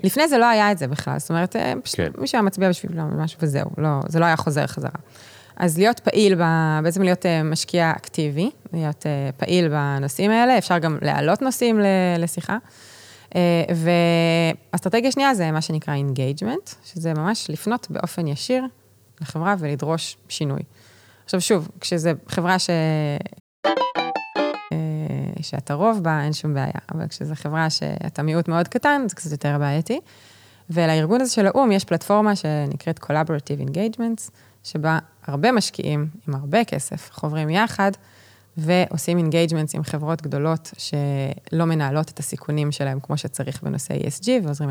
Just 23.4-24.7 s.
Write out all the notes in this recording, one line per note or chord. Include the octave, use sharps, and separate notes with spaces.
E4 F#4 G4 A4 D5
C5 B5
E3 B3 G5
A5
D4 F4 G#4
G#4